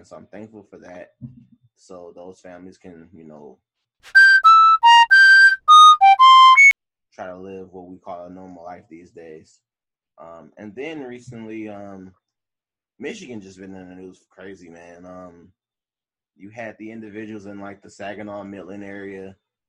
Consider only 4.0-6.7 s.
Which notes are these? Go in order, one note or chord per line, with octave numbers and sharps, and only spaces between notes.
G6
E6
A#5
G6
D#6
G5
C6
C#7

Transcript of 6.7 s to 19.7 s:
try to live what we call a normal life these days. Um, and then recently, um, Michigan just been in the news crazy, man. Um, you had the individuals in like the Saginaw Midland area